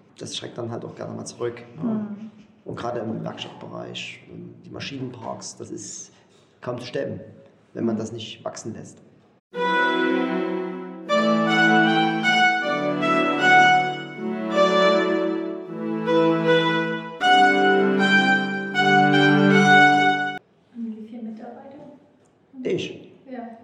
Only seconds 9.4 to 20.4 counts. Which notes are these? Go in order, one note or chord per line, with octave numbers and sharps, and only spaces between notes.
F#3 C4 E4 B4
E3 A3 E4 D5
F#5
G5
F#5
D3 F#3 B3 E4 D5
E5
F#5
F#3 A3 E4
D5
E3 A3 E4
B4
B4
D3 G3 C4 E4 F#5
G5
D3 G3 D4 F#5
G5
F#5